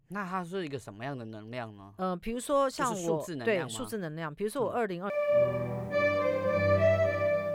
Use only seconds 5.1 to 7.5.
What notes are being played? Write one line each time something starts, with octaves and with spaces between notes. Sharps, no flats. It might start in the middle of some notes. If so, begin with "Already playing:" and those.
Already playing: D5
E2 B2 G3
G2 E3 G3 D5
C5
G2 E3 G3 D5
E5
G2 E3 G3 D5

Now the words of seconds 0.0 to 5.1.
那它是一个什么样的能量呢？呃，比如说像我数字能量对数字能量，比如说我二零二。